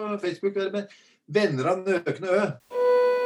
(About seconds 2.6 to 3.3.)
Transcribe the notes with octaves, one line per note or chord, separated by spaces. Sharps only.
B4